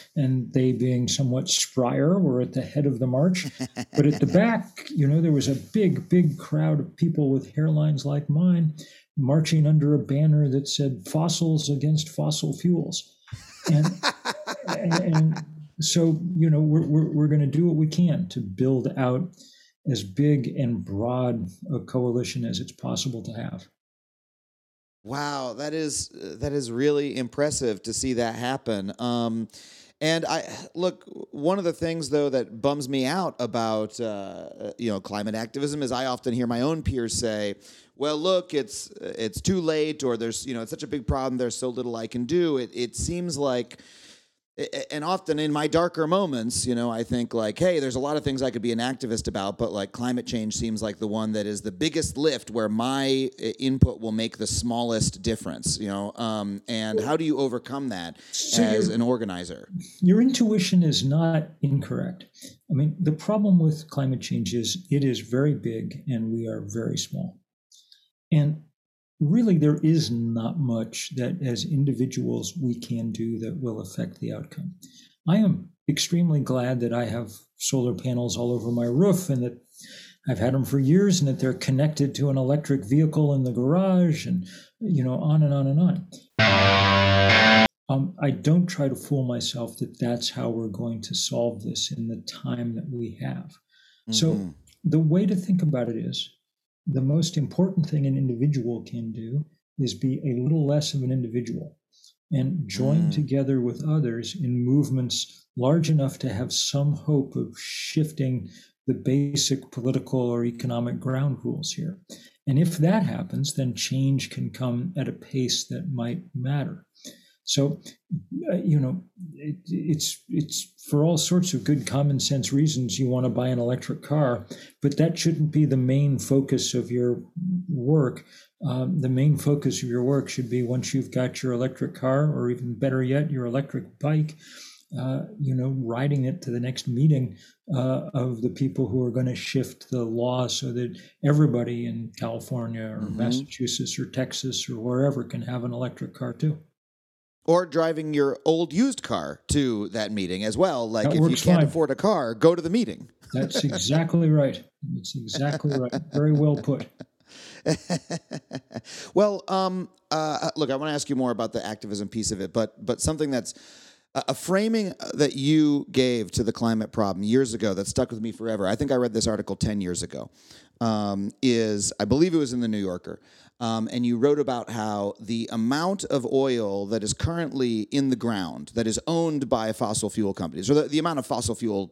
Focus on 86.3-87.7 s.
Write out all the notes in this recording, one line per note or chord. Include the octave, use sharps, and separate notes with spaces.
A2
G2
A2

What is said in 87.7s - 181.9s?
Um, I don't try to fool myself that that's how we're going to solve this in the time that we have. So, Mhm. the way to think about it is the most important thing an individual can do is be a little less of an individual and join Mm. together with others in movements large enough to have some hope of shifting the basic political or economic ground rules here. And if that happens, then change can come at a pace that might matter. So, uh, you know, it, it's it's for all sorts of good common sense reasons you want to buy an electric car, but that shouldn't be the main focus of your work. Um, the main focus of your work should be once you've got your electric car, or even better yet, your electric bike. Uh, you know, riding it to the next meeting uh, of the people who are going to shift the law so that everybody in California or Mhm. Massachusetts or Texas or wherever can have an electric car too. Or driving your old used car to that meeting as well. Like That if you can't fine. afford a car, go to the meeting. That's exactly right. It's exactly right. Very well put. well, um, uh, look, I want to ask you more about the activism piece of it, but but something that's a a framing that you gave to the climate problem years ago that stuck with me forever. I think I read this article ten years ago. Um, is I believe it was in the New Yorker. Um, and you wrote about how the amount of oil that is currently in the ground that is owned by fossil fuel companies, or the, the amount of fossil fuel